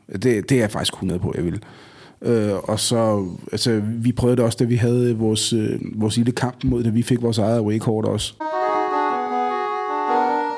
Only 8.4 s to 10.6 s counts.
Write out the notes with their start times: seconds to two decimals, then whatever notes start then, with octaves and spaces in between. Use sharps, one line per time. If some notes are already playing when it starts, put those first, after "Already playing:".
Already playing: D#4
8.52 F#4
8.62 G#4
8.72 F#4
8.91 D4 G#4
9.10 B3
9.30 B3
9.50 F#4
9.69 F#4
9.88 D4
10.08 B3 A#4
10.29 D4